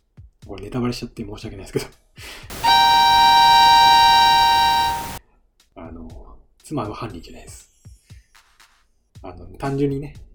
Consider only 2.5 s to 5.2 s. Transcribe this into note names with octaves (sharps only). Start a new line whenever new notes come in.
G5 A#5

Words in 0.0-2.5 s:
これネタバレしちゃって申し訳ないですけど